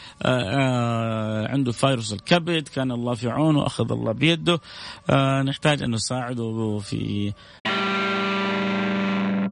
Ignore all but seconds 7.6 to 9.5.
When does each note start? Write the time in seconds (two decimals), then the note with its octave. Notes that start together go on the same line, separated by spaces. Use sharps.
7.66 A2 G3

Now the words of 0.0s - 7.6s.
آه، عنده فيروس الكبد كان الله في عونه أخذ الله بيده. آه، نحتاج أن نساعده في